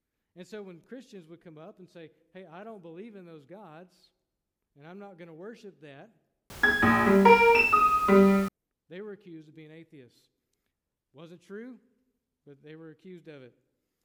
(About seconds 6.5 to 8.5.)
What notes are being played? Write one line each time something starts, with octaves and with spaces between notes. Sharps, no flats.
G#6
A#1
G3
A#4
E7
D#6
G3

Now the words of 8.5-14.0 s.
they were accused of being atheists. Wasn't true, but they were accused of it.